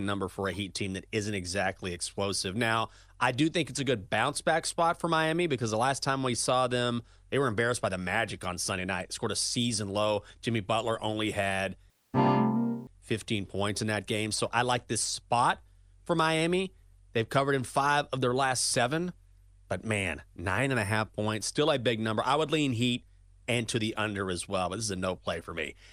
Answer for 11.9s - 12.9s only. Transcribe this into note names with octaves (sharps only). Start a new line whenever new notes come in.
C3 G3 A#3 D4 F4
A3
A3
A#3